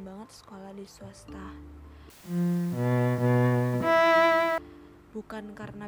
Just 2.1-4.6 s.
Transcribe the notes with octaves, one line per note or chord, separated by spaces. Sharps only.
F3
B2
B2
E4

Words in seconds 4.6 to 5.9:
Bukan karena